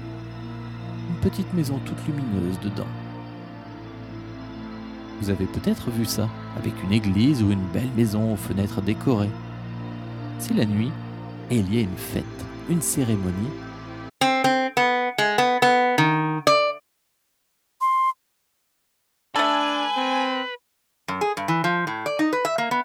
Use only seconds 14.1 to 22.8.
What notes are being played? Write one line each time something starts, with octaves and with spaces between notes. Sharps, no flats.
C4
C4
B3
G#3
B3
B3
D#3
D5
C6
A3 D4 A4 B4 G#5
C4
F#2
G#4
G2
E3
F3
A2
D5
D#4
B4
E5
A#3
B3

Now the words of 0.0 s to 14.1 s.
Une petite maison toute lumineuse dedans. Vous avez peut-être vu ça avec une église ou une belle maison aux fenêtres décorées. C'est la nuit et il y a une fête, une cérémonie.